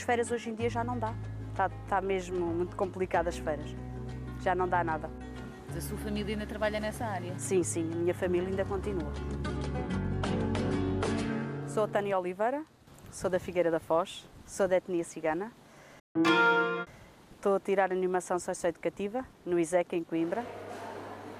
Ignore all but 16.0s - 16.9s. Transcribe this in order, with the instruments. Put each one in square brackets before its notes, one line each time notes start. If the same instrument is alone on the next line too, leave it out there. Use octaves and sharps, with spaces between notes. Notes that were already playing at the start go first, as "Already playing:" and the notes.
[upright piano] E3
[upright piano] F3 [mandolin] A#3 F4 A#4